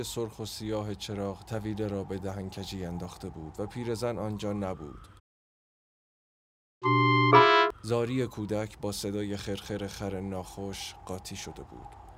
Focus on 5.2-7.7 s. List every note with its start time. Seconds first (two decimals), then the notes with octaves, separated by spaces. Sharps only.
6.84 B2 D4 G4 C6
7.33 E4 F4 G#4 B5